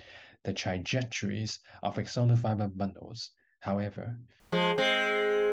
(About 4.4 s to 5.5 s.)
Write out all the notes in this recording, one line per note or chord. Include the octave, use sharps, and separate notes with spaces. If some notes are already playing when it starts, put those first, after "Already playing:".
F3 G#3
G#3 C4